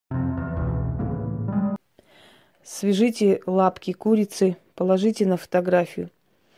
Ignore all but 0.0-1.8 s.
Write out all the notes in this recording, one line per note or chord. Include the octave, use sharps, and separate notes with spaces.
F2 C3
E2
F1 C#2 B2 E3
A2 C#3 E3 A#3
G3 G#3